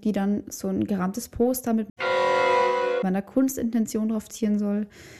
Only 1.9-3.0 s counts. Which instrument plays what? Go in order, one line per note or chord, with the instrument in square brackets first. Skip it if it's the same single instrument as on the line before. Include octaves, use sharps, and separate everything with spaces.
[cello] F#4 C5 [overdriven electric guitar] B4 F5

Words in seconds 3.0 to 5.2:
meiner Kunstintention drauf ziehen soll.